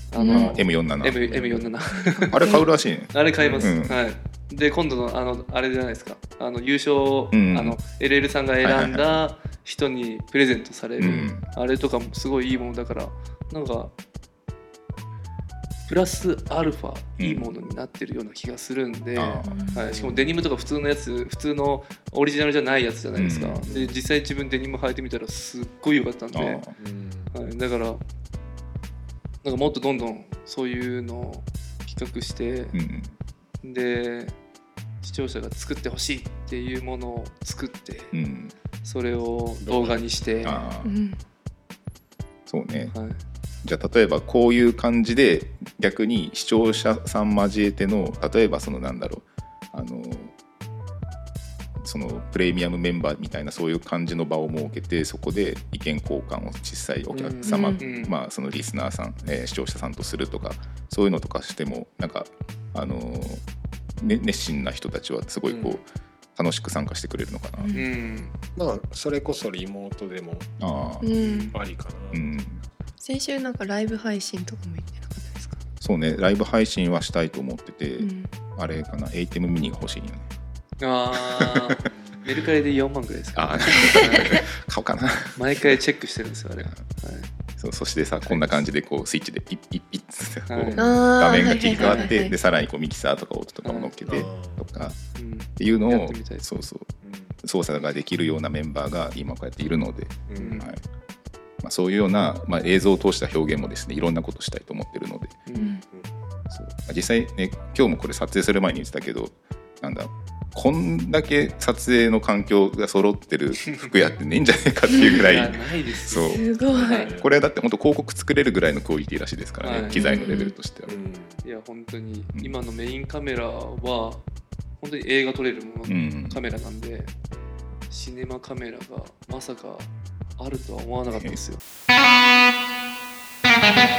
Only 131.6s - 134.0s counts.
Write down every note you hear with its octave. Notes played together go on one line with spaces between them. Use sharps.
B3
C#4
B3
B3
A#3
G#3
B3